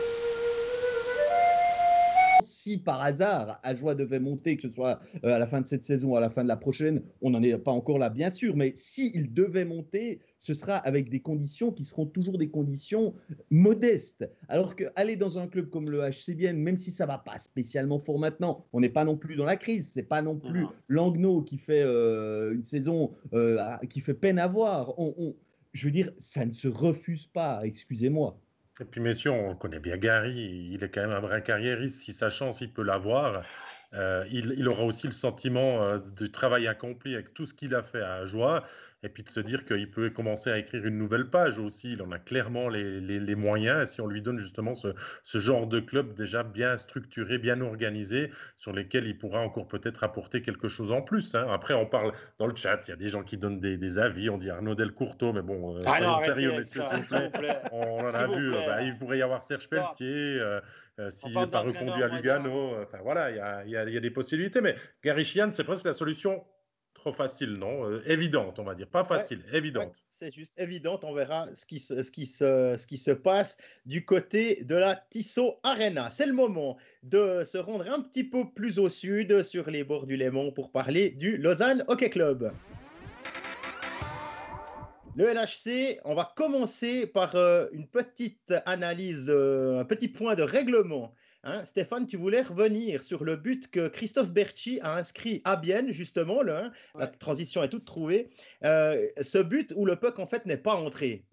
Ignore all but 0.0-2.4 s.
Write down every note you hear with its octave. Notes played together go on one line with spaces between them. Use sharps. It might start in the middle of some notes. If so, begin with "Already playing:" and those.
Already playing: A#4
A#4
B4
B4
A#4
B4
D5
F5
F5
F#5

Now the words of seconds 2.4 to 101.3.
si par hasard Ajoie devait monter, que ce soit euh, à la fin de cette saison ou à la fin de la prochaine, on n'en est pas encore là bien sûr, mais s'il devait monter, ce sera avec des conditions qui seront toujours des conditions modestes. Alors qu'aller dans un club comme le HCBN, même si ça va pas spécialement fort maintenant, on n'est pas non plus dans la crise, c'est pas non plus Langnau qui fait euh, une saison euh, qui fait peine à voir. on, je veux dire, ça ne se refuse pas, excusez-moi. Et puis, messieurs, on connaît bien Gary, il est quand même un vrai carriériste. Si sa chance, il peut l'avoir. Euh, il, aura aussi le sentiment euh, du travail accompli avec tout ce qu'il a fait à Joie et puis de se dire qu'il peut commencer à écrire une nouvelle page aussi. Il en a clairement les, les, moyens. Et si on lui donne justement ce, ce, genre de club déjà bien structuré, bien organisé, sur lesquels il pourra encore peut-être apporter quelque chose en plus. Hein. Après, on parle dans le chat, il y a des gens qui donnent des, des avis. On dit Arnaud Delcourteau, mais bon, euh, ah sérieux, messieurs, On en a vu, euh, bah, il pourrait y avoir Serge Pelletier. Euh, euh s'il n'est pas reconduit à Lugano, enfin voilà, il y a, y, a, y a, des possibilités. Mais Gary Chian, c'est presque la solution Trop facile, non euh, Évidente, on va dire. Pas facile, évidente. c'est juste évidente. On verra ce qui, se, ce, qui se, ce qui se passe du côté de la Tissot Arena. C'est le moment de se rendre un petit peu plus au sud, sur les bords du Léman, pour parler du Lausanne Hockey Club. Le LHC, on va commencer par euh, une petite analyse, euh, un petit point de règlement Hein, Stéphane, tu voulais revenir sur le but que Christophe Berchi a inscrit à Bienne, justement. Hein, la transition est toute trouvée. Euh, ce but où le puck, en fait, n'est pas entré.